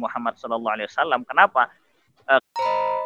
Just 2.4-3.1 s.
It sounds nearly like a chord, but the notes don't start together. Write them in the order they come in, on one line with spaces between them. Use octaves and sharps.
A#5 C5 B5 D#5